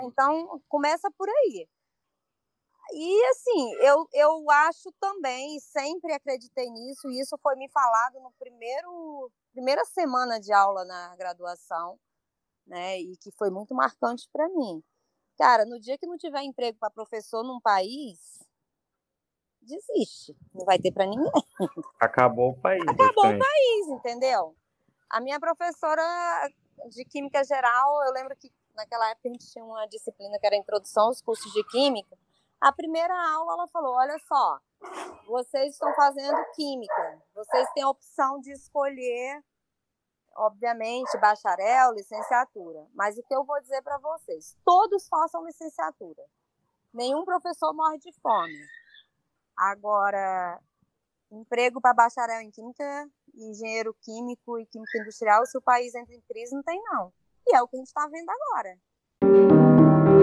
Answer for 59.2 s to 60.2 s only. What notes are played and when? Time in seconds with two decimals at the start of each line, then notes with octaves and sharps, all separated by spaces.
59.22 G3 A#3 C#4
59.50 D#3 B3 D#4
59.78 D#3 C#4 E4
60.06 G3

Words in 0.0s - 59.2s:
Uhum. Então, começa por aí. E assim, eu, eu acho também, sempre acreditei nisso, e isso foi me falado no primeiro primeira semana de aula na graduação, né? E que foi muito marcante para mim. Cara, no dia que não tiver emprego para professor num país, desiste. Não vai ter para ninguém. Acabou o país. Acabou o país, entendeu? A minha professora de Química Geral, eu lembro que naquela época a gente tinha uma disciplina que era Introdução aos Cursos de Química. A primeira aula ela falou: olha só, vocês estão fazendo Química, vocês têm a opção de escolher, obviamente, bacharel, licenciatura. Mas o que eu vou dizer para vocês: todos façam licenciatura. Nenhum professor morre de fome. Agora, emprego para bacharel em Química, engenheiro químico e química industrial, se o país entra em crise, não tem não. E é o que a gente está vendo agora.